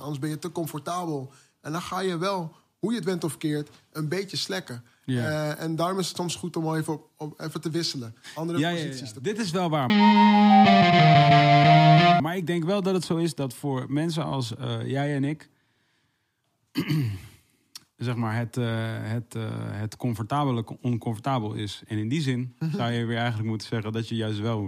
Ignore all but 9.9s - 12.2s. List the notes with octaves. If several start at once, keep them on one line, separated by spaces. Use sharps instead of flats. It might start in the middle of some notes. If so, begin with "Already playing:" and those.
Already playing: G#3
A#5
A#5
G#5
G5
G3 F5
F3
F3
D#3
D3
D3
D#3
F3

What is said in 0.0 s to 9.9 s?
Anders ben je te comfortabel. En dan ga je wel, hoe je het bent of keert... een beetje slekken. Ja. Eh, en daarom is het soms goed om even, op, op- even te wisselen. Andere Ja, posities ja. te Dit is wel waar.